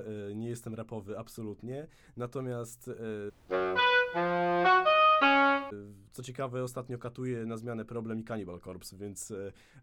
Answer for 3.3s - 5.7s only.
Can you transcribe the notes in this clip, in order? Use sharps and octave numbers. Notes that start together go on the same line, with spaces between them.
F#2
B4
F3
F#4
D#5
C#4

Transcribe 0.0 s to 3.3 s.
E, Nie jestem rapowy, absolutnie. Natomiast,